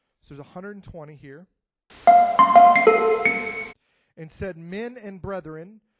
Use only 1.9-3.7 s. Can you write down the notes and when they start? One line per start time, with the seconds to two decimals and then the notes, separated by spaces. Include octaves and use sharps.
2.07 F5
2.39 C6
2.56 F5
2.76 C7
2.87 A4
3.26 C#7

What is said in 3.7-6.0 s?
And said, Men and brethren,